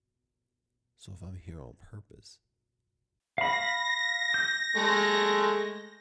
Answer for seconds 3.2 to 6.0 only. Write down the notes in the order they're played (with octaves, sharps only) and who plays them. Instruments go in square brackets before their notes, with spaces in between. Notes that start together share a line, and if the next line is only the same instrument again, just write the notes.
[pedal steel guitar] F5 B5 [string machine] A#6
[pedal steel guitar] G6
[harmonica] G#3 A3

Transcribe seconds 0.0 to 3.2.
So if I'm here on purpose,